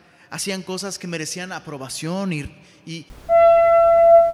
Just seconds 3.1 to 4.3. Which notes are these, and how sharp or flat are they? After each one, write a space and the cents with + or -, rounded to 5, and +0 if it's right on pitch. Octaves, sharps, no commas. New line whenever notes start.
E5 +35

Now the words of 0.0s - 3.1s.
hacían cosas que merecían aprobación y,